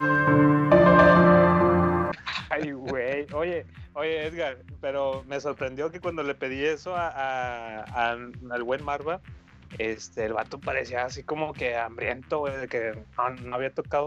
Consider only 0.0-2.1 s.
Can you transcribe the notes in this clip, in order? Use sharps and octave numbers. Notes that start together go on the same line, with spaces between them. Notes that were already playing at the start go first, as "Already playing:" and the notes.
Already playing: D3 C5
D3
F3 D5
C5
D5
F2
F2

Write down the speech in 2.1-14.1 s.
Ay, güey. Oye, oye, Edgar, pero me sorprendió que cuando le pedí eso a, a- a- al buen Marva, este, el vato parecía así como que hambriento, güey, de que no, no había tocado